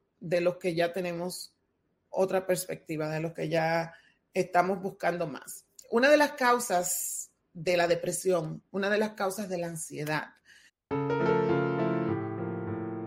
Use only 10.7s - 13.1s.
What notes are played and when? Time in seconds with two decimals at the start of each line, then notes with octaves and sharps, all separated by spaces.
10.91 C#3 A4
11.10 A#4
11.20 F3 A3
11.26 A4
11.29 A#4
11.49 C#3 F4
11.78 F3 A3 E4
12.08 A2 G4
12.38 F3 A#3
12.67 A2